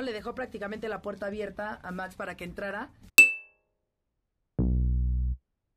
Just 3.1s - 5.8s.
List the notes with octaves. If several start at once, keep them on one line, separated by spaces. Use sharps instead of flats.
E7
B1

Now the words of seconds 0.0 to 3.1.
Le dejó prácticamente la puerta abierta a Max para que entrara.